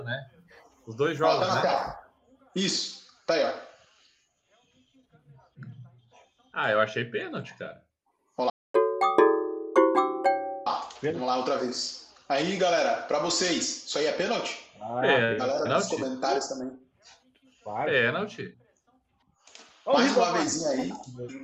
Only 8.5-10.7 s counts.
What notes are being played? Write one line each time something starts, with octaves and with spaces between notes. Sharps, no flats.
F#4 A4 C#5
G5 D6 D#6
E4 F#4 G#4 A4 D5 D#5
E4 F#4 G4 C5 C#6
D4 F#4 G5 D6 E6
C#5 G5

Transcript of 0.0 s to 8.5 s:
né? Os dois jogos, tá na né? tela. Isso, tá aí, ó. Ah, eu achei pênalti, cara. Vamos